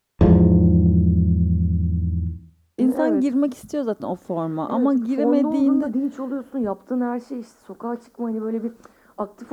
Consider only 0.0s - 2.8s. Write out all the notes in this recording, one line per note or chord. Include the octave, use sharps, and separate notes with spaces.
E2 G#2 F3